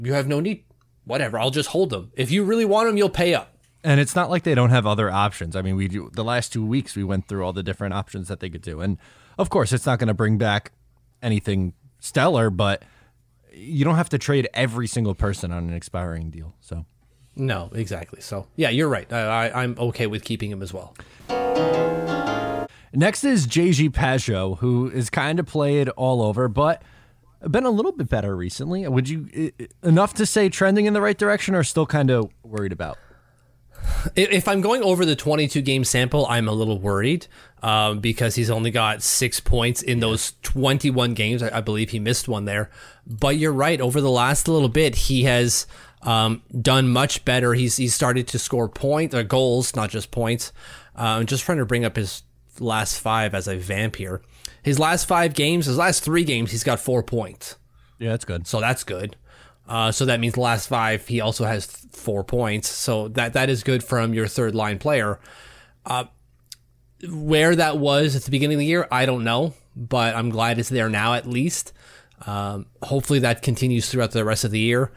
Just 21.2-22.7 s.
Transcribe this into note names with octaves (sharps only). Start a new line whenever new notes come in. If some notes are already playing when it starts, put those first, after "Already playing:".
F#2 A#3 B3 C#5 D#5
B2 D#3 E3 C#4 D#4 B4
E2 F4 C5
C#4 D4 F4 G4
A2 G#3 A#3 D#4 F4 F5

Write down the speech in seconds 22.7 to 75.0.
next is JG Pageau, who is kind of played all over, but been a little bit better recently. Would you i- i- enough to say trending in the right direction, or still kind of worried about? If I'm going over the 22 game sample, I'm a little worried um, because he's only got six points in those 21 games. I, I believe he missed one there. But you're right. Over the last little bit, he has um, done much better. He's he's started to score points or goals, not just points. Uh, I'm just trying to bring up his last five as a vamp here. His last five games, his last three games, he's got four points. Yeah, that's good. So that's good. Uh, so that means the last five, he also has four points. So that that is good from your third line player. Uh, where that was at the beginning of the year, I don't know, but I'm glad it's there now at least. Um, hopefully that continues throughout the rest of the year.